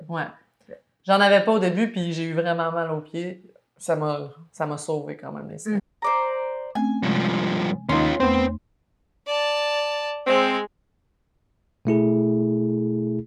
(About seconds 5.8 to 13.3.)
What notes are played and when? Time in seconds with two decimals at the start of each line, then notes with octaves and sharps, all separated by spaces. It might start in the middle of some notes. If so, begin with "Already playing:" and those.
6.02 C5 D5 A#5
6.75 A3 C4 C#4 G#5
7.03 G2 C3 F3 G#3
7.89 D#2 C#4 D#4 F4 C6
8.20 E2 A3 B3 C4 C5
9.27 D5 A5
10.27 G#3 C4
11.85 B2 A3 E4 G#4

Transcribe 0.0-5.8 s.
Ouais. J'en avais pas au début, puis j'ai eu vraiment mal aux pieds. Ça m'a, ça m'a sauvé quand même les semelles.